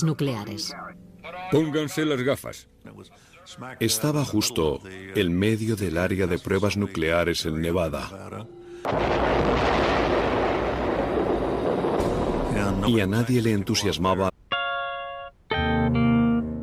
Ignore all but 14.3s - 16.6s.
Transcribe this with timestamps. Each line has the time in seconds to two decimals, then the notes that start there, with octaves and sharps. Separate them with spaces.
14.52 C#5 F5
15.51 D#2 C3 A4 D#5 G5
15.95 A#3